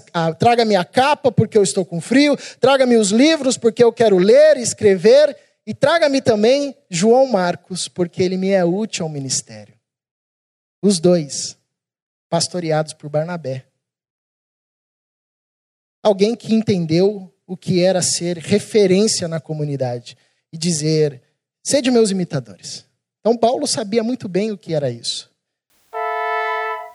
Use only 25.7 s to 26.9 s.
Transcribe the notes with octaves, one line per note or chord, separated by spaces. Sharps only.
A4 E5 F5 B5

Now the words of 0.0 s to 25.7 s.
ah, traga minha capa porque eu estou com frio, traga-me os livros porque eu quero ler e escrever, e traga-me também João Marcos, porque ele me é útil ao ministério. Os dois, pastoreados por Barnabé alguém que entendeu o que era ser referência na comunidade e dizer: sede meus imitadores. Então, Paulo sabia muito bem o que era isso.